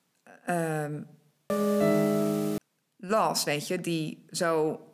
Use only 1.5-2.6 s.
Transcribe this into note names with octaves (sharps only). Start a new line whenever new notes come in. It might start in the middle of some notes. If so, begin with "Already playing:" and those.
Already playing: G#3 D5
D#3 E5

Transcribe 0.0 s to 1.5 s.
um,